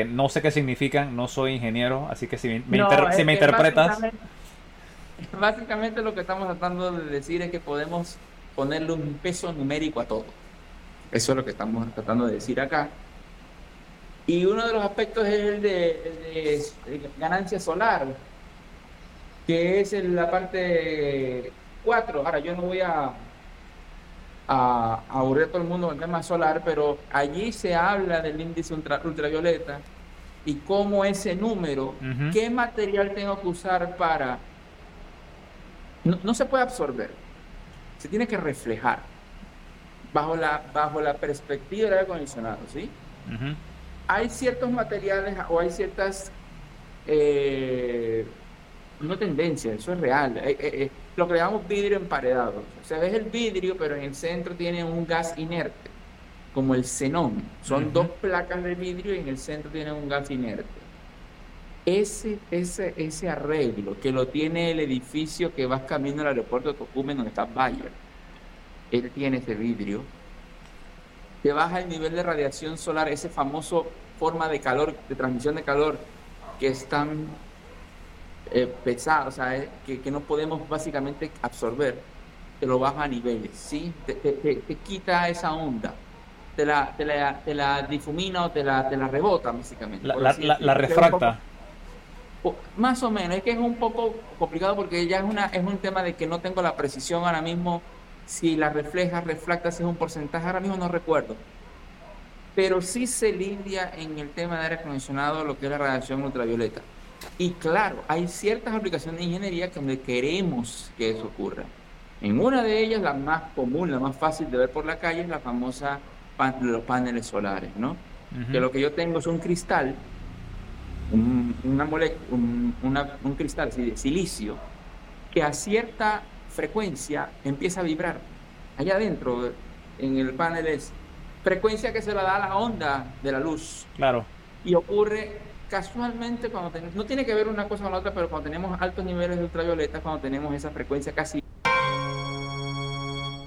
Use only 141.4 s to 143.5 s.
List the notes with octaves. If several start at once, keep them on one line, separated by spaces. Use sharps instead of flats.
C#3 A#4 C5 C#6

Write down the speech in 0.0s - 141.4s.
no sé qué significan, no soy ingeniero, así que si me, si me interpretas... Básicamente, lo que estamos tratando de decir es que podemos ponerle un peso numérico a todo. Eso es lo que estamos tratando de decir acá. Y uno de los aspectos es el de, ganancia solar, que es en la parte 4. Ahora, yo no voy a a, aburrir a todo el mundo con el tema solar, pero allí se habla del índice ultravioleta y cómo ese número, qué material tengo que usar para... No, se puede absorber, se tiene que reflejar bajo la, bajo la perspectiva del aire acondicionado, ¿sí? Hay ciertos materiales o hay ciertas... Eh, no tendencia, eso es real. Eh, eh, lo que llamamos vidrio emparedado. O sea, ves el vidrio, pero en el centro tiene un gas inerte, como el xenón. Son dos placas de vidrio y en el centro tiene un gas inerte. Ese, ese, ese arreglo que lo tiene el edificio que vas camino al aeropuerto de Tocumen, donde está Bayer, él tiene ese vidrio, te baja el nivel de radiación solar, ese famoso forma de calor, de transmisión de calor, que es tan eh, pesado, o sea, eh, que, no podemos básicamente absorber, te lo baja a niveles, ¿sí? Te, te, quita esa onda, te la, te la, te la difumina o te la, te la rebota, básicamente. La, la, refracta. más o menos, es que es un poco complicado porque ya es, una, es un tema de que no tengo la precisión ahora mismo, si la refleja, refracta, si es un porcentaje, ahora mismo no recuerdo pero sí se lidia en el tema de aire acondicionado lo que es la radiación ultravioleta. Y claro, hay ciertas aplicaciones de ingeniería donde queremos que eso ocurra. En una de ellas, la más común, la más fácil de ver por la calle, es la famosa los paneles solares, ¿no? Que lo que yo tengo es un cristal, un, una un, un cristal de silicio, que a cierta frecuencia empieza a vibrar. Allá adentro, en el panel es frecuencia que se la da a la onda de la luz. Claro. Y ocurre casualmente cuando tenemos, no tiene que ver una cosa con la otra, pero cuando tenemos altos niveles de ultravioleta, cuando tenemos esa frecuencia casi